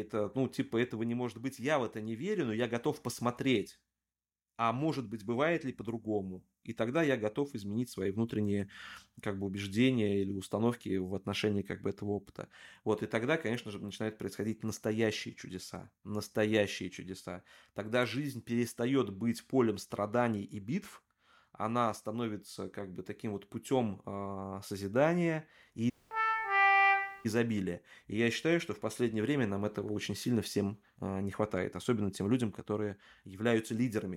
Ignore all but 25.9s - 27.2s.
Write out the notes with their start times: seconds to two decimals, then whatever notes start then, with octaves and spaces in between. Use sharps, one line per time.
26.13 A4
26.47 G4